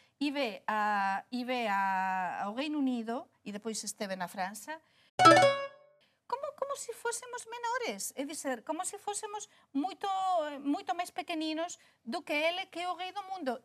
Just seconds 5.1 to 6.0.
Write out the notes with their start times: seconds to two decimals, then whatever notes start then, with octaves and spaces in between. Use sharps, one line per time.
5.19 F#5
5.25 E4
5.31 D5
5.36 F#5
5.42 C#5